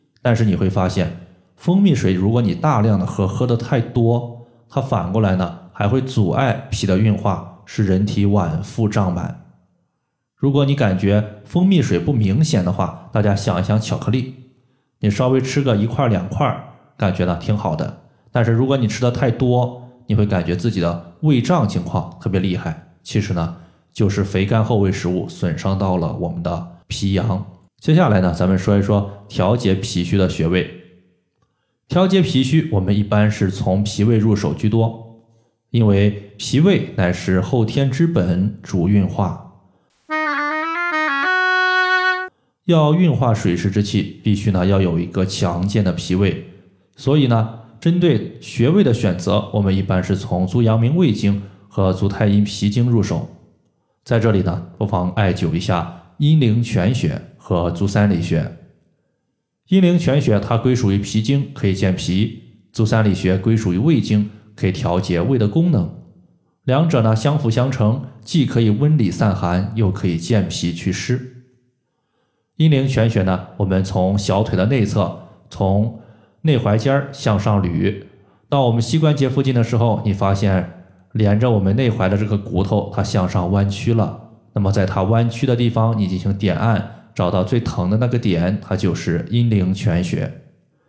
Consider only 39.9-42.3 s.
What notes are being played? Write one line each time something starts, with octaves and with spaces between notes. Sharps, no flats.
D#4
D4
C#4
D4
D#4
E4
F4
D#4
C#4
F#4